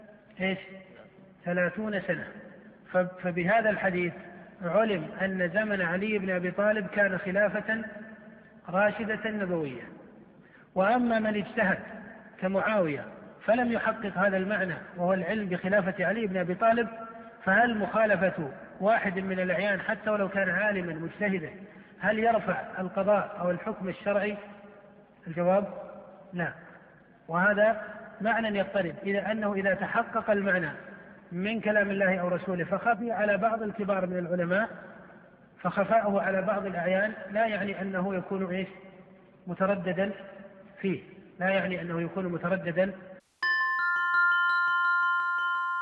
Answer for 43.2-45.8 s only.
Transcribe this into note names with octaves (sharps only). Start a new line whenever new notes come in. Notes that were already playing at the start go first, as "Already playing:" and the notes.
C6 A6
C6
F6
C6
F6
C6
F6
C6
F6
C6
F6
C6
F6